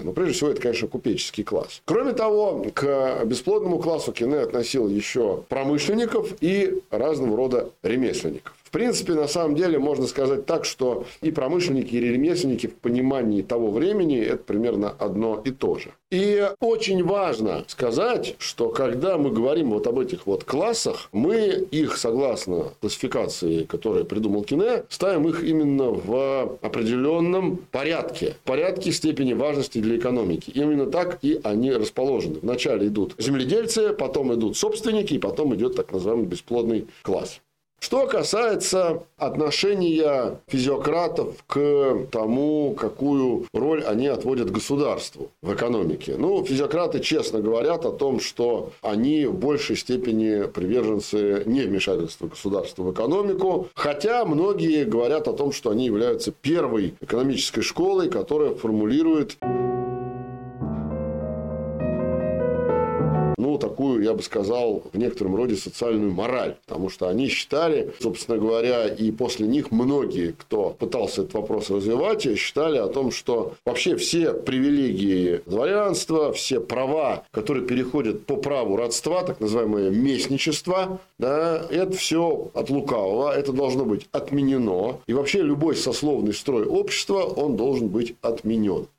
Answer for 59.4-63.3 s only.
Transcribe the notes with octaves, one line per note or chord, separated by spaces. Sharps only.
C2 B2 G3 F#4
D#2 D#3 A3
C5
D#5
C5
E2 B2 F#3 A3 D#5
C5
C5
D#5
B4
B4
A4
B4
D#2 D#3 A3 C4 A4
F#4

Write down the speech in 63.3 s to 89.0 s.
ну, такую, я бы сказал, в некотором роде социальную мораль, потому что они считали, собственно говоря, и после них многие, кто пытался этот вопрос вопрос развивать, считали о том, что вообще все привилегии дворянства, все права, которые переходят по праву родства, так называемое местничество, да, это все от лукавого, это должно быть отменено. И вообще любой сословный строй общества, он должен быть отменен.